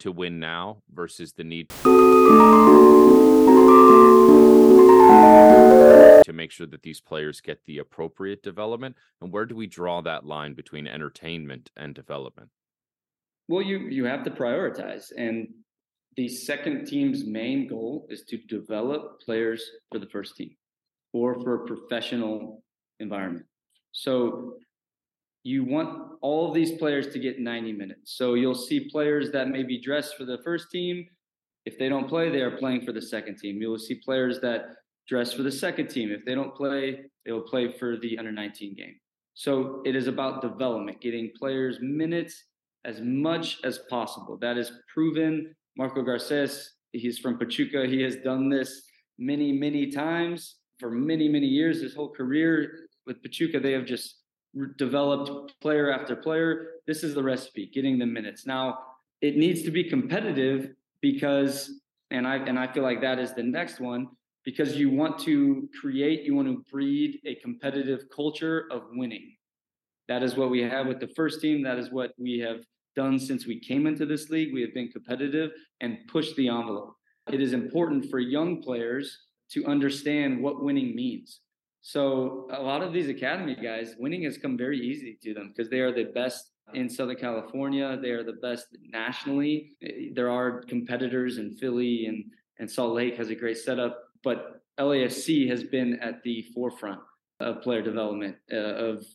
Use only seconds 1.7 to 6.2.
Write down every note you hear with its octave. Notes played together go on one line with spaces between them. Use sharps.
C4 F#4 A4 D#6
D#6
D#6
A3 D4 A4 D6
A#5
C6
A#3 D4 F#4 A4 C6
C4 D#4 A4
C4 F#4 A4 A#5
C6
D6
C6
A#3 F#4 A4 C6
A#3 D4 F#4 A4
C4 F#4 A4
C6
A#5
A5
A3 D#4 A4 F#5
D#5
F#5
A#3 F#4 A4 F#5
C5
D5
D4 A4 D#5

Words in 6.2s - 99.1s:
to make sure that these players get the appropriate development? And where do we draw that line between entertainment and development? Well, you you have to prioritize, and the second team's main goal is to develop players for the first team or for a professional environment. So you want all of these players to get 90 minutes. So you'll see players that may be dressed for the first team. If they don't play, they are playing for the second team. You'll see players that dress for the second team. If they don't play, they will play for the under 19 game. So it is about development, getting players minutes as much as possible. That is proven. Marco Garces, he's from Pachuca. He has done this many, many times for many, many years. His whole career with Pachuca, they have just developed player after player. This is the recipe, getting the minutes. Now, it needs to be competitive because and I and I feel like that is the next one because you want to create, you want to breed a competitive culture of winning. That is what we have with the first team. That is what we have done since we came into this league. We have been competitive and pushed the envelope. It is important for young players to understand what winning means So a lot of these academy guys, winning has come very easy to them because they are the best in Southern California. They are the best nationally. There are competitors in Philly and and Salt Lake has a great setup, but LAFC has been at the forefront of player development uh, of